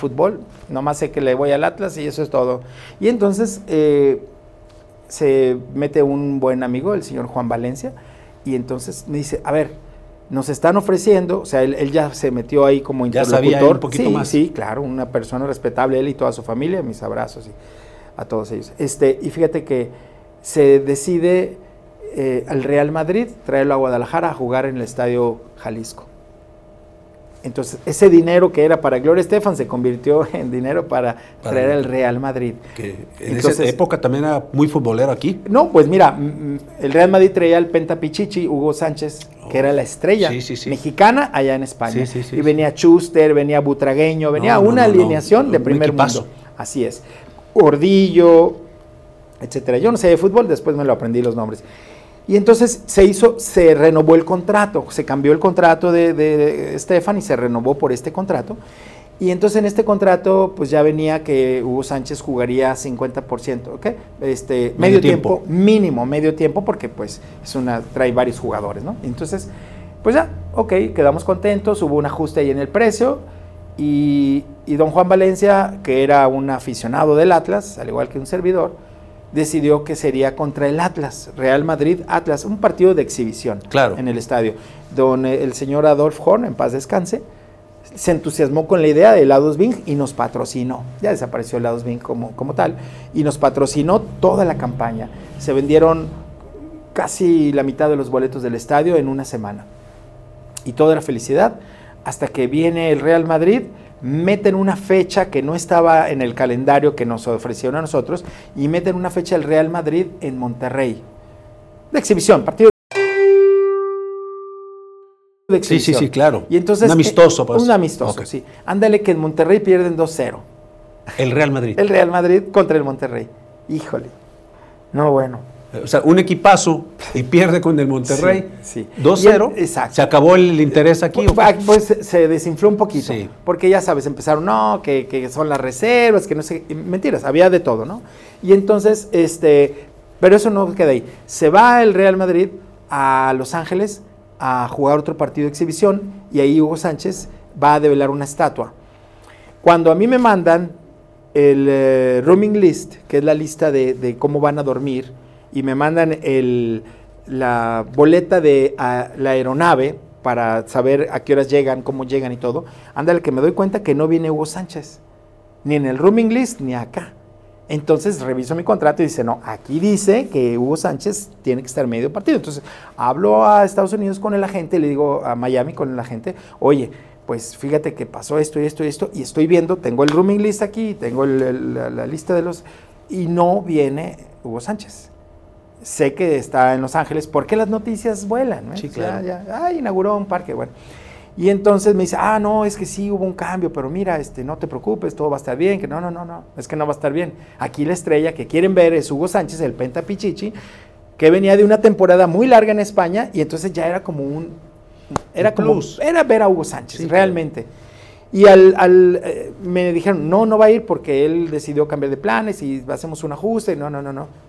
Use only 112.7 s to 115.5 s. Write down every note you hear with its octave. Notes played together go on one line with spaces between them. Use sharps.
G4 G5